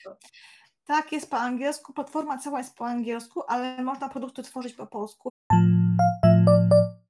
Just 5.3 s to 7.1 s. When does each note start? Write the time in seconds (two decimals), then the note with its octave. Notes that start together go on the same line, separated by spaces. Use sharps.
5.50 A2 F3 A5
5.99 F5
6.23 A2 F3 E5
6.47 D5
6.71 D5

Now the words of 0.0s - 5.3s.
tak. Tak, jest po angielsku, platforma cała jest po angielsku, ale można produkty tworzyć po polsku,